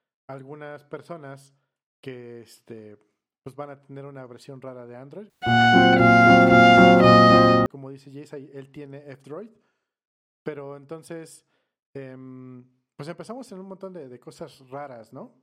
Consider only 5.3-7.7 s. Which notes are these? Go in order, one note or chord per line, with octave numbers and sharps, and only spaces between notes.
A#2 F#5
F#3 C4 F4 C5
A#2 F5
F#3 C4 F4 C5
A#2 F5
F#3 C4 F4 C5
A#2 D#5
F#3 C4 F4 C5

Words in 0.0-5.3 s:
algunas personas que este, pues van a tener una versión rara de Android.